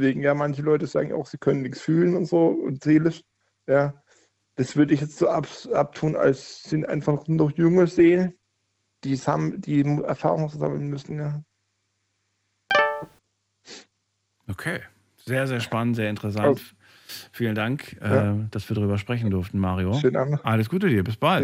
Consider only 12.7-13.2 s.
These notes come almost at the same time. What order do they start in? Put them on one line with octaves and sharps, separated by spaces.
G5 D5 A4